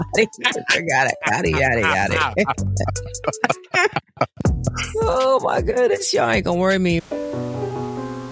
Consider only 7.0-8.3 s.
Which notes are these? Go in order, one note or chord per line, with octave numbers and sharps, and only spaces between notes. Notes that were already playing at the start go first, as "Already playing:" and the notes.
D4 B4
B2
B2 G#4
G4
G#4
B2
C4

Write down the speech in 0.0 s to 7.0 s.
Got it. Got it. Got it. Got it. oh my goodness, y'all ain't gonna worry me.